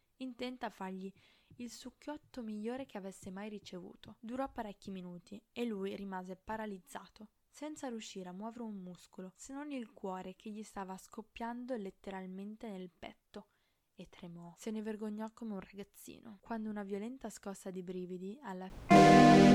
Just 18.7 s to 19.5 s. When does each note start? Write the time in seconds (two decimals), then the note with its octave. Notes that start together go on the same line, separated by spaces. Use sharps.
18.91 D#3 G3 B3 F4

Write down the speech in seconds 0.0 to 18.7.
intenta a fargli il succhiotto migliore che avesse mai ricevuto. Durò parecchi minuti e lui rimase paralizzato senza riuscire a muovere un muscolo, se non il cuore che gli stava scoppiando letteralmente nel petto. E tremò, se ne vergognò come un ragazzino, quando una violenta scossa di brividi, alla